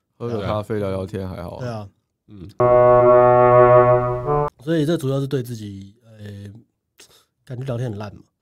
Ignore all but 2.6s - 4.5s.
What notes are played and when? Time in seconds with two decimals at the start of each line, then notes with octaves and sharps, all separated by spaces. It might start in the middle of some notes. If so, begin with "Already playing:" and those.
Already playing: B2
3.02 B2
4.24 D3